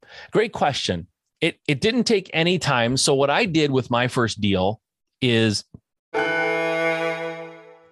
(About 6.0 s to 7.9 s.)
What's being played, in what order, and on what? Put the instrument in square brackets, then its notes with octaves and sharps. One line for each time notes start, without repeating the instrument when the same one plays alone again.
[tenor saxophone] E3 [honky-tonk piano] A4 G5 F#6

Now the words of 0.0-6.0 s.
Great question. It it didn't take any time. So what I did with my first deal is